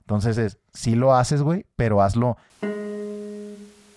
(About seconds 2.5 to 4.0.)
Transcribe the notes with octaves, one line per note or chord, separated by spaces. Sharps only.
G#3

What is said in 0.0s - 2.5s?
Entonces es, sí lo haces, güey, pero hazlo